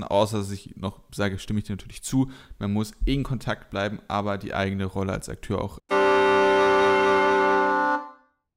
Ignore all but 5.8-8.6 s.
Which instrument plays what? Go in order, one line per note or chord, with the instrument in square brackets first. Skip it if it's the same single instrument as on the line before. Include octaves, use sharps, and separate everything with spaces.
[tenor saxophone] G3 [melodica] C4 D4